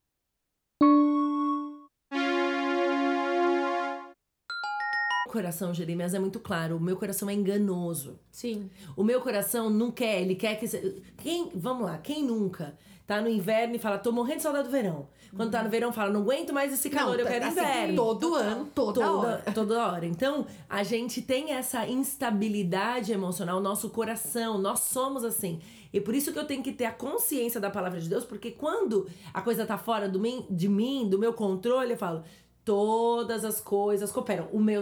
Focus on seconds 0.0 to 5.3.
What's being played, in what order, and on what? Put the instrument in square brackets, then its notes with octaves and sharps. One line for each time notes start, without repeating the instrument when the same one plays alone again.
[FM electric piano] D4 C#6
[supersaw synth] C#4 F4
[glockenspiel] F6
G#5
A#6
A#6
B5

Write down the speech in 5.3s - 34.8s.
coração, Jeremias, é muito claro, o meu coração é enganoso. Sim. O meu coração não quer, ele quer que. Quem, vamos lá, quem nunca tá no inverno e fala, tô morrendo de saudade do verão? Quando tá no verão, fala, não aguento mais esse calor, eu quero assim, inverno. Todo ano, toda, hora. Toda, toda hora. Então, a gente tem essa instabilidade emocional, nosso coração, nós somos assim. E por isso que eu tenho que ter a consciência da palavra de Deus, porque quando a coisa tá fora do mim, de mim, do meu controle, eu falo. Todas as coisas cooperam. O meu